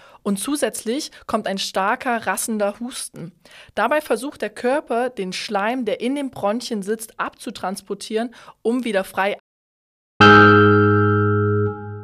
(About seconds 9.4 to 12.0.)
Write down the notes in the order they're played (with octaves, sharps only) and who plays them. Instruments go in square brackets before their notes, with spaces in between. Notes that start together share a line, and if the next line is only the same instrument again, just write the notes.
[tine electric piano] G#2 G#4 E6 F6 G6